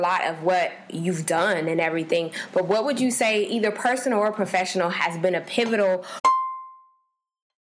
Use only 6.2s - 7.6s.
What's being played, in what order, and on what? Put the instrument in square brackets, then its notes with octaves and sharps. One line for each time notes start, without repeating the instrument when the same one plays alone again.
[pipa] C6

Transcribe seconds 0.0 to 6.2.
lot of what you've done and everything, but what would you say either personal or professional has been a pivotal